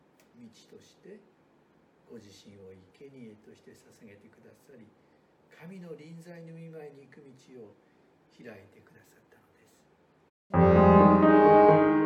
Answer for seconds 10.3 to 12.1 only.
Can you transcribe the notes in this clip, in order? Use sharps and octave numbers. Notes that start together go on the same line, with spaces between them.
F2 G3
G#3
D#3
G#3 D#4
D#3
D#3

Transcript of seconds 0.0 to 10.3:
道としてご自身を生贄として捧げてくださり神の臨在の御前に行く道を開いてくださったのです